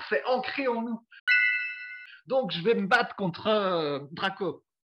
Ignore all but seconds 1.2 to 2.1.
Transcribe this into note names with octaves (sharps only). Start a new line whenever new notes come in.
F#6 B6 C7 E7